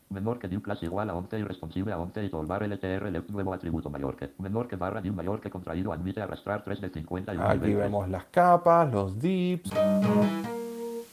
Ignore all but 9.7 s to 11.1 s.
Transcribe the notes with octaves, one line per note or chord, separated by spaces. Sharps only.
G2 D#4
G#2 B2 G#3
E3
A#3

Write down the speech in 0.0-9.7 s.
Menor que div class igual a 11 y responsive a 11 y tolvar LTR left nuevo atributo mayor que. Menor que barra div mayor que contraído admite arrastrar 3 de 51 Aquí nivel 3. vemos las capas, los dips.